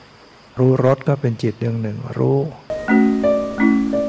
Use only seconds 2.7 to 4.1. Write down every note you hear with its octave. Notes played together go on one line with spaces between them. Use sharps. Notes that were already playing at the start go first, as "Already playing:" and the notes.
Already playing: D#5
A3 C#4 F#4
D5
A3 C#4 E4
D5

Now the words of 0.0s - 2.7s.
รู้รสก็เป็นจิตดวงหนึ่ง รู้